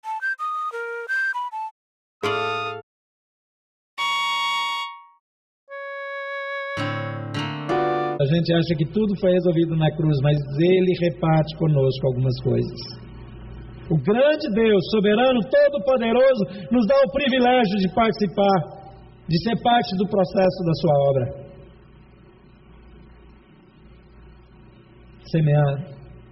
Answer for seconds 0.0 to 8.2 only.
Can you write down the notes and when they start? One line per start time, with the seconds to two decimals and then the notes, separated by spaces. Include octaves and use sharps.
0.05 A5
0.21 G6
0.39 D#6
0.72 A#4
1.08 G6
1.34 B5
1.52 A5
2.23 A2 F4 G#4 A4 D5 F5 D#6
3.98 A#5 C#6
5.71 C#5
6.77 A2 D3 C4
7.34 D3 A3 A#3
7.69 B3 F4 F#4 D5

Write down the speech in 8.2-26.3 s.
A gente acha que tudo foi resolvido na cruz, mas Ele reparte conosco algumas coisas. O grande Deus, soberano, todo-poderoso, nos dá o privilégio de participar, de ser parte do processo da Sua obra. Semear,